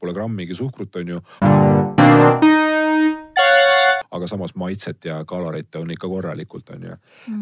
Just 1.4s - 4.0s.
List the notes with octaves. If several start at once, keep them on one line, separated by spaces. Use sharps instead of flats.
G2 A#2 D3
B2 D#3 A#3 C4 D4
D#4
C#5 F5 F#5 A6